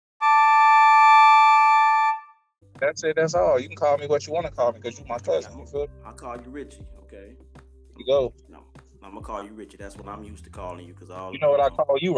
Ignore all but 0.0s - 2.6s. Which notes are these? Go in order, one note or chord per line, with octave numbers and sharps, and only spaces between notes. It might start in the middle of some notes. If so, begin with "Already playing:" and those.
A5 D6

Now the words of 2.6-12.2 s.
That's it. That's all. You can call me what you want to call me because you my cousin. You feel? I'll call you Richie. Okay. You go. No, I'm gonna call you Richard. That's what I'm used to calling you because all You know what I call you,